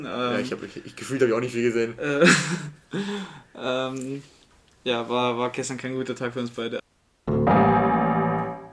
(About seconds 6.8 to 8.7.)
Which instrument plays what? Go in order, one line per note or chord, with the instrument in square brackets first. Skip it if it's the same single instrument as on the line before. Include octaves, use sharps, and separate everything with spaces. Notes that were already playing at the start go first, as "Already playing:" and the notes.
[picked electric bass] D1 D2
[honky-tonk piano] A1 G3 G#5 [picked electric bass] F3 A#3